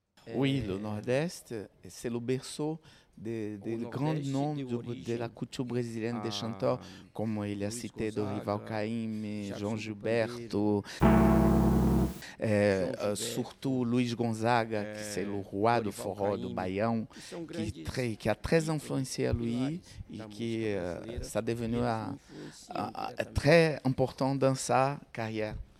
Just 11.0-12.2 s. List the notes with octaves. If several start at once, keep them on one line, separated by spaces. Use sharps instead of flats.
C2 E3 F#3 A3